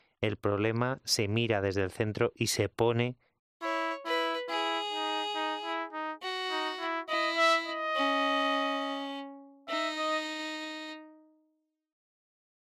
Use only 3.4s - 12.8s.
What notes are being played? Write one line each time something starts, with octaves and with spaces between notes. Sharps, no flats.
E4 C#5
E4 B4
E4 G#4
D#4
D#4
E4
D#4
F#4
D#4
E4
E4 D#5
E5
D#5
C#4
D#4 E5
D#5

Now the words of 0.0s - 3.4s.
el problema, se mira desde el centro y se pone